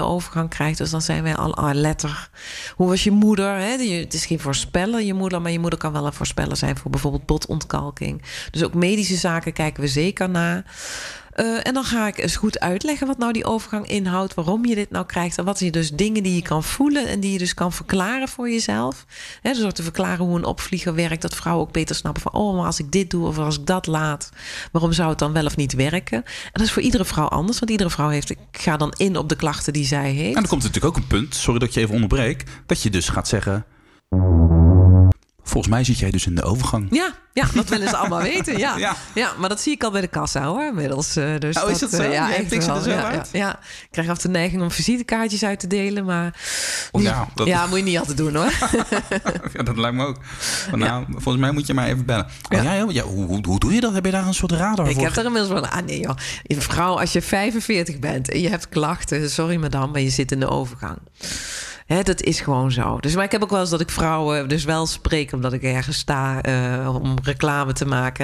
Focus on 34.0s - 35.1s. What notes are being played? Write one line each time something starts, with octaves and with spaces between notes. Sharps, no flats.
F#2
E2
E2
F#2